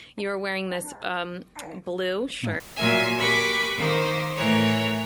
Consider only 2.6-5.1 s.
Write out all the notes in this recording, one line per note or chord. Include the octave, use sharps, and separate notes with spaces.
A#2 F#3 A#4 E5 G#5
G4 A#4 B4 B5 C#6 D6
D#3 A#3 C5
A2 E3 A#4 C#5